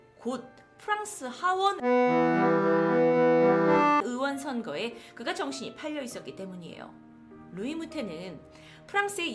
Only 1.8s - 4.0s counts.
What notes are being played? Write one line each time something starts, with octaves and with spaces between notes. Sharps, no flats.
B3
E3
G3
E3
B3
E3
G3
D4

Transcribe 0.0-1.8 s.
곧 프랑스 하원